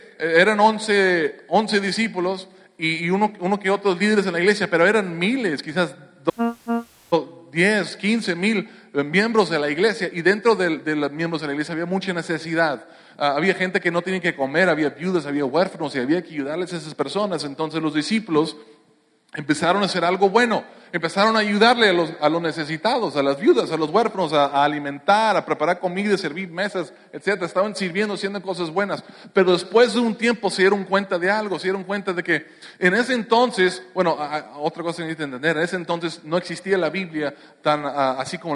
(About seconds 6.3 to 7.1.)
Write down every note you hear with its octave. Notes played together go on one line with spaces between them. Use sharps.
A#3
A#3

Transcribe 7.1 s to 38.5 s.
10, 15 mil eh, miembros de la iglesia. Y dentro de, los miembros de la iglesia había mucha necesidad. Ah, había gente que no tenía que comer, había viudas, había huérfanos y había que ayudarles a esas personas. Entonces los discípulos empezaron a hacer algo bueno, empezaron a ayudarle a los, a los necesitados, a las viudas, a los huérfanos, a, alimentar, a preparar comida, servir mesas, etc. Estaban sirviendo, haciendo cosas buenas. Pero después de un tiempo se dieron cuenta de algo, se dieron cuenta de que en ese entonces, bueno, otra cosa que necesito entender, en ese entonces no existía la Biblia tan así como